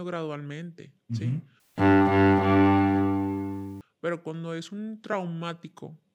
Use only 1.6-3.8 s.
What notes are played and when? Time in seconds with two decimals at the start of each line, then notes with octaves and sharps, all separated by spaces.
1.79 G2
2.10 G2
2.41 G2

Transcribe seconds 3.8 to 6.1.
Pero cuando es un traumático,